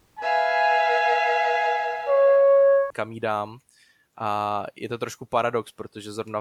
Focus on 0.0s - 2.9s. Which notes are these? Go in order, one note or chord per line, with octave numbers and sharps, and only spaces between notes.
B4 E5 F5 G#5
C#5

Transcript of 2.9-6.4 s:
kam jí dám. A je to trošku paradox, protože zrovna